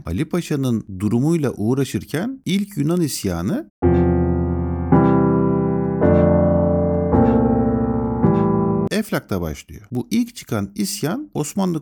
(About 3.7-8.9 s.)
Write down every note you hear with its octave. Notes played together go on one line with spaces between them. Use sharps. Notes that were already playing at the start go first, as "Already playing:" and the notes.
E2 C3 F3
C3 E3 G3
F2 D3 F3 A3 D4
C2 A#2 A3 C4
A2 E3 G3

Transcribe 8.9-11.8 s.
Eflak'ta başlıyor. Bu ilk çıkan isyan Osmanlı